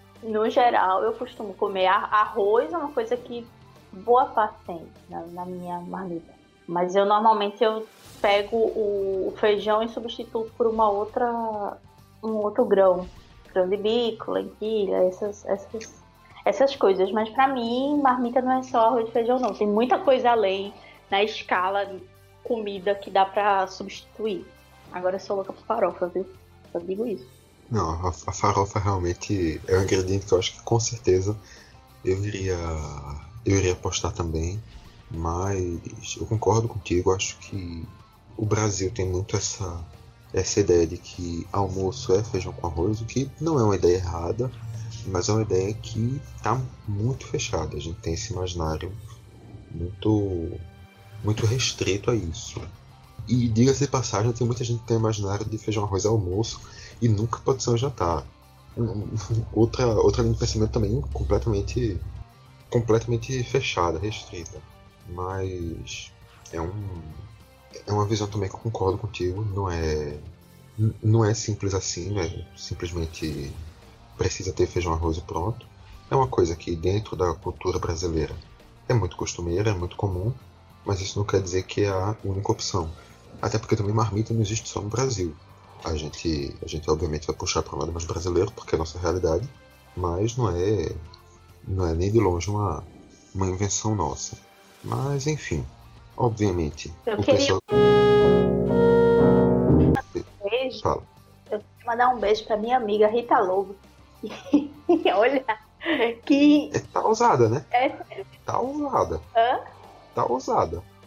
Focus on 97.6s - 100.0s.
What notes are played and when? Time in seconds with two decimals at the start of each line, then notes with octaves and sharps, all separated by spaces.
97.70 C#2 B2 F#3 G#4
98.20 C#2 B2 F#3
98.69 C#2 B2 F#3 A#4
99.18 C#2 B2 F#3
99.67 E1 D2 C3 D#3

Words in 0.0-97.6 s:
no geral, eu costumo comer arroz, é uma coisa que boa parte tem na, na minha marmita. Mas eu normalmente eu pego o feijão e substituo por uma outra um outro grão, grão de bico, lentilha, essas essas essas coisas. Mas para mim, marmita não é só arroz e feijão não, tem muita coisa além na escala de comida que dá para substituir. Agora eu sou louca por farofa, viu? Eu digo isso. Não, a, a farofa realmente é um ingrediente que eu acho que com certeza eu iria eu iria apostar também, mas eu concordo contigo, acho que o Brasil tem muito essa essa ideia de que almoço é feijão com arroz, o que não é uma ideia errada, mas é uma ideia que está muito fechada. A gente tem esse imaginário muito muito restrito a isso. E diga-se de passagem, tem muita gente que tem imaginário de feijão arroz almoço e nunca pode ser um jantar. Outra, outra linha de pensamento também completamente completamente fechada, restrita. Mas é um é uma visão também que eu concordo contigo, não é não é simples assim, não é simplesmente precisa ter feijão arroz e pronto. É uma coisa que dentro da cultura brasileira é muito costumeira, é muito comum, mas isso não quer dizer que é a única opção. Até porque também marmita não existe só no Brasil. A gente, a gente obviamente vai puxar para o lado mais brasileiro, porque é a nossa realidade, mas não é, não é nem de longe uma, uma invenção nossa. Mas enfim, obviamente. Eu o queria pessoal...